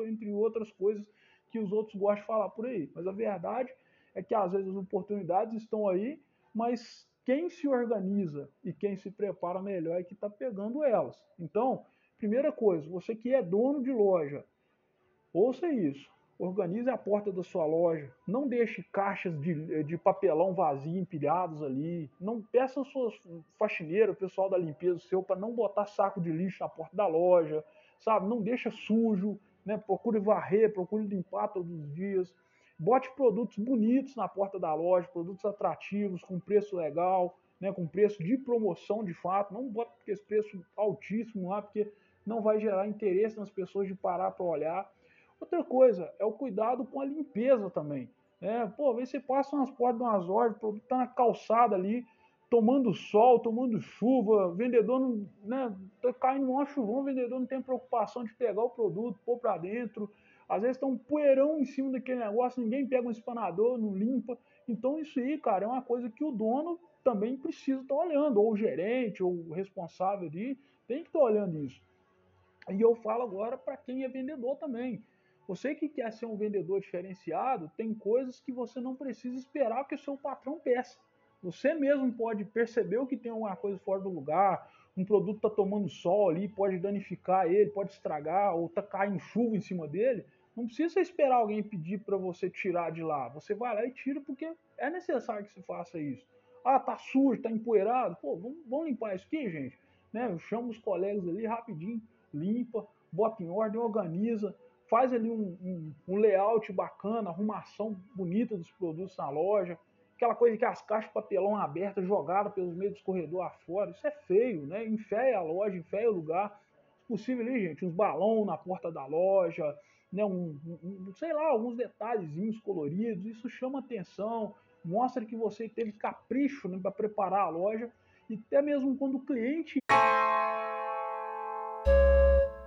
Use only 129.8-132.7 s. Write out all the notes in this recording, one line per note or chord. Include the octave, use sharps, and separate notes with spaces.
A3 C5 G#5 C#6 A#6
C2 C#5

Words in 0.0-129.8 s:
entre outras coisas que os outros gostam de falar por aí. Mas a verdade é que às vezes as oportunidades estão aí, mas quem se organiza e quem se prepara melhor é que está pegando elas. Então, primeira coisa, você que é dono de loja, ouça isso. Organize a porta da sua loja. Não deixe caixas de, de papelão vazio empilhados ali. Não peça aos seus faxineiros, o pessoal da limpeza seu, para não botar saco de lixo na porta da loja, sabe? Não deixa sujo, né? Procure varrer, procure limpar todos os dias. Bote produtos bonitos na porta da loja, produtos atrativos, com preço legal, né? Com preço de promoção de fato. Não bote esse preço altíssimo lá, porque não vai gerar interesse nas pessoas de parar para olhar. Outra coisa é o cuidado com a limpeza também. Né? Pô, vê se passa umas portas umas lojas, o produto tá na calçada ali, tomando sol, tomando chuva, vendedor não, né, tá caindo um chuvão, o vendedor não tem preocupação de pegar o produto, pôr para dentro. Às vezes tem um poeirão em cima daquele negócio, ninguém pega um espanador, não limpa. Então isso aí, cara, é uma coisa que o dono também precisa estar tá olhando, ou o gerente, ou o responsável ali, tem que estar tá olhando isso. E eu falo agora para quem é vendedor também. Você que quer ser um vendedor diferenciado, tem coisas que você não precisa esperar que o seu patrão peça. Você mesmo pode perceber que tem alguma coisa fora do lugar, um produto está tomando sol ali, pode danificar ele, pode estragar, ou está caindo chuva em cima dele. Não precisa esperar alguém pedir para você tirar de lá. Você vai lá e tira porque é necessário que se faça isso. Ah, tá sujo, tá empoeirado. Pô, vamos, vamos limpar isso aqui, gente. Né? Eu chamo os colegas ali rapidinho, limpa, bota em ordem, organiza faz ali um, um, um, layout bacana, arrumação bonita dos produtos na loja, aquela coisa que as caixas de papelão abertas, jogadas pelos meios dos corredores afora, isso é feio, né? Enfeia a loja, enfeia o lugar. Se possível ali, gente, uns balões na porta da loja, né? Um, um, sei lá, alguns detalhezinhos coloridos, isso chama atenção, mostra que você teve capricho né, para preparar a loja, e até mesmo quando o cliente